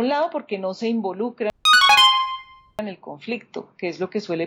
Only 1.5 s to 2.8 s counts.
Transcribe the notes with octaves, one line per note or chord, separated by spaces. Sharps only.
D#6
F#6
C#6
G#5
C6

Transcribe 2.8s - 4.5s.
en el conflicto, que es lo que suele